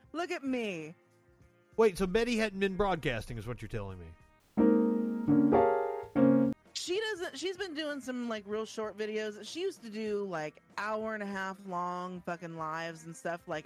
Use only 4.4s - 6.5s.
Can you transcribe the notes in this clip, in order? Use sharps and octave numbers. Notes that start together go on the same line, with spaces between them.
G#3 A#3 C4 D#4 A#4
D3 A#3 C#4
G4 G#4 A#4 C#5 F5 A5
C#3 A#3 C4 C#4 C5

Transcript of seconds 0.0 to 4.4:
Look at me. Wait, so Betty hadn't been broadcasting, is what you're telling me?